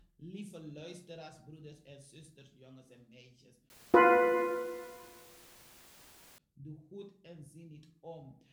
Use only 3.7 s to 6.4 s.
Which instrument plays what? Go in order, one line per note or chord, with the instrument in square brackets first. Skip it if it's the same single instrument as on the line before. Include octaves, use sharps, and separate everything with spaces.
[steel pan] F4 B4